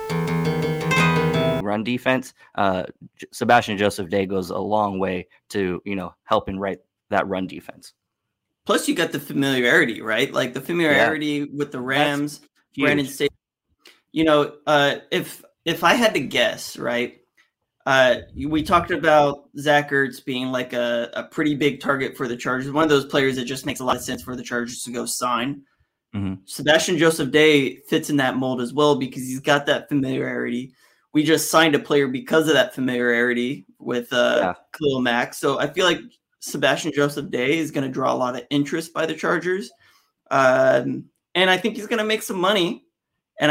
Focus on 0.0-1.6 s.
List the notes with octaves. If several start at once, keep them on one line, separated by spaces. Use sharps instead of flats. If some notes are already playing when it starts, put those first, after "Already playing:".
Already playing: A4
E2
E2
D#3
D#3
E2
C5
E2 B4 D#5
D#3
C3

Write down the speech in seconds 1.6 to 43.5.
run defense. Uh, Sebastian Joseph Day goes a long way to you know helping right that run defense. Plus, you got the familiarity, right? Like the familiarity yeah. with the Rams, Brandon Staley. You know, uh, if if I had to guess, right, Uh, we talked about Zach Ertz being like a, a pretty big target for the Chargers. One of those players that just makes a lot of sense for the Chargers to go sign. Mhm. Sebastian Joseph Day fits in that mold as well because he's got that familiarity. We just signed a player because of that familiarity with uh, Yeah. Khalil Mack. So I feel like Sebastian Joseph Day is going to draw a lot of interest by the Chargers. Um, and I think he's going to make some money. And